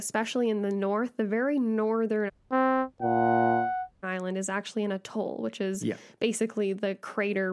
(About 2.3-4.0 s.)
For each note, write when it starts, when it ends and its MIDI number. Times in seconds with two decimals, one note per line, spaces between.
2.52 2.83 60
3.02 3.63 46
3.02 3.83 78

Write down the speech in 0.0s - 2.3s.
especially in the north. The very northern